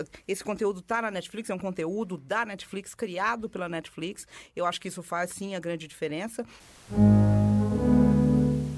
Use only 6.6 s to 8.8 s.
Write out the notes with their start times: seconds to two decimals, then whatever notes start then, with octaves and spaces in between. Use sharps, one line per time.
6.92 G#1 G#2 G#3
7.71 D2 D3 G#3 B3